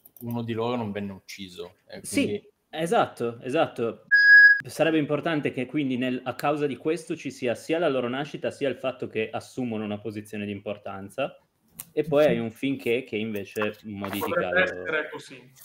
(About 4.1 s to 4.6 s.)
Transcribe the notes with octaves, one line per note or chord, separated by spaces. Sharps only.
G#6